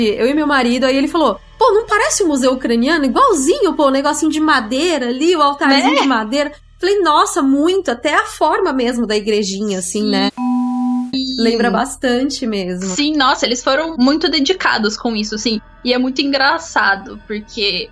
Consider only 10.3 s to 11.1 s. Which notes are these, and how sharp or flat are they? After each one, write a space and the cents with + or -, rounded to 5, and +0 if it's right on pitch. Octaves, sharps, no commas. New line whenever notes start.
B3 +0 G5 -30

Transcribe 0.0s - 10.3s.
eu e meu marido, aí ele falou: Pô, não parece o Museu Ucraniano? Igualzinho, pô, o um negocinho de madeira ali, o altarzinho né? de madeira. Falei, nossa, muito, até a forma mesmo da igrejinha, assim, né?